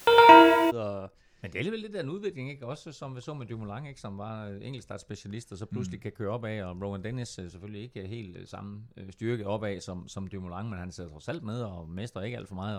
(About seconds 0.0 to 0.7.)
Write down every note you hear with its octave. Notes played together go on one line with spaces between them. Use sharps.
A#4
A#4
E4